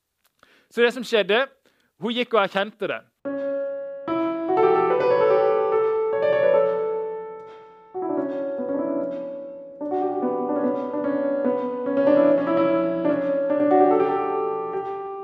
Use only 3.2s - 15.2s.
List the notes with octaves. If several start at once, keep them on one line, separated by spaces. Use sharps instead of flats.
C#4
E4
F#4
A4
G4
A4
B4
B4
C#5
A4
G4
A4
C#5
D5
C#5
B4
A4
F#4
E4
D4
C#4
B3
C#4
D4
E4
C#4
D4
F#4
G4
F#4
B3
D4
C#4
B3
D4
C#4
B3
C#4
C#4
D4
E4
C#4
E4
E4
D4
C#4
D4
D4
F#4
G4
A4
G4
A4
G4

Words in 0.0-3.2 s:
Så det som skjedde, Hun gikk og erkjente det.